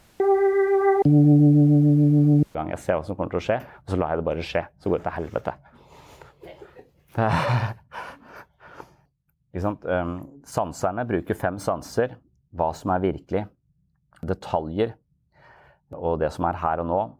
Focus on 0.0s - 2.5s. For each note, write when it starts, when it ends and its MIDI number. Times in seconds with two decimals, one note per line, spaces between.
0.20 1.02 67
1.05 2.42 50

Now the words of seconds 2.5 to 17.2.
gang jeg ser hva som kommer til å skje, og så lar jeg det bare skje. Så går det til helvete. um, sanserne bruker fem sanser. Hva som er virkelig. Detaljer. Og det som er her og nå.